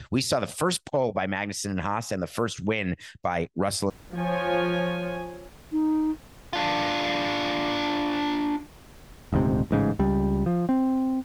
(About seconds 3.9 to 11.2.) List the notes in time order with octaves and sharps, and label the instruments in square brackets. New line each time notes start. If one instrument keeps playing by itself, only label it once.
[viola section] F3 F4 C#5 G#5
[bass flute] D#4
[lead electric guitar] D4 F4
[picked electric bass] D#1 D2 G#2 C3
A1 G#2 C#3
C#2 G3
F3
C4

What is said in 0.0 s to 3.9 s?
We saw the first pole by Magnussen and Haas and the first win by Russell